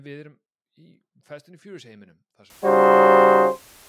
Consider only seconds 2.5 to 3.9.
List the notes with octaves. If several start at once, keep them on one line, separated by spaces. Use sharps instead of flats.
C#3 G3 D#4 F#4 C5